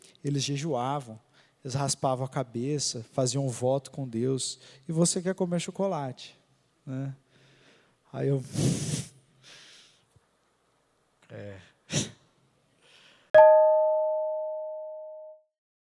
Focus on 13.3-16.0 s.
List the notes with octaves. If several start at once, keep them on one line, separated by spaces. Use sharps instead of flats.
D#5 A5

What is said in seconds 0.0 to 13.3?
eles jejuavam, eles raspavam a cabeça, faziam um voto com Deus. E você quer comer chocolate, né? Aí eu. É